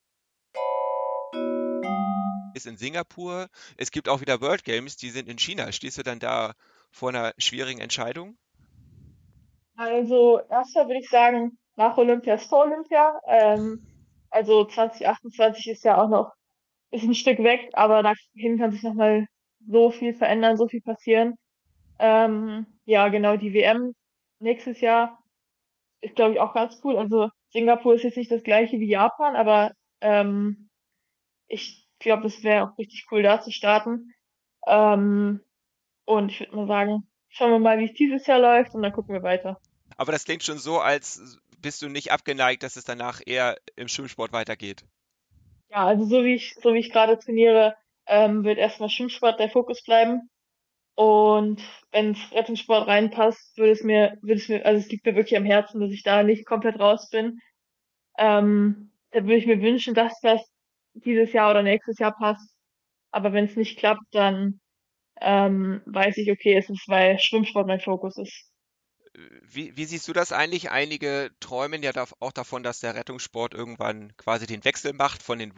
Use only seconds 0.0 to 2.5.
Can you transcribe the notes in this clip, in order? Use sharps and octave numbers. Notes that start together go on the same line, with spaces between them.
C5 C#5 D#5 F#5 A5 B5
B3 E4 F#4 C#5 D#5
G3 G#3 F5 G5 D#6